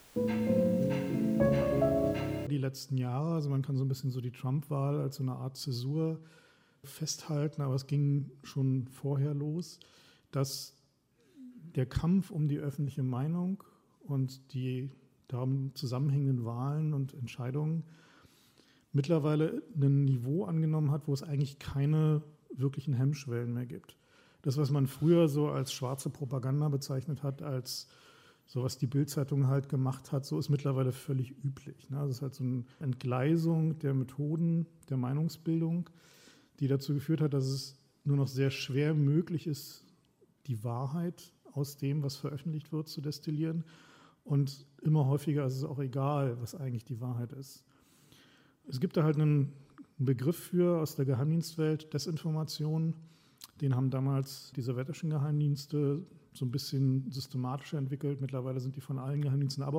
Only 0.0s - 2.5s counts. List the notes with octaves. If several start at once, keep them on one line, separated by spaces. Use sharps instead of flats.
A2 B4
F#3 A#3 C5
C#3
E3 A3
C#2 C#5
D5
C#3 E3
E5
G#2